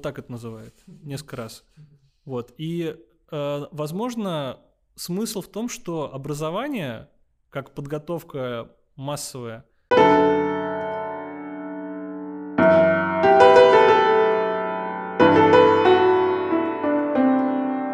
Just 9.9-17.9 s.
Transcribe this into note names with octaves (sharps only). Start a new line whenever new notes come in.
B4
F#2 D3 A4
F#2 E3
G4
B4
B4
A4
A4
G2 E3 B4
A4
B4
F#4
E4
D4
C4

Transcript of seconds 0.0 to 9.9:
так это называет несколько раз. Вот. И, э, возможно, смысл в том, что образование, как подготовка массовая,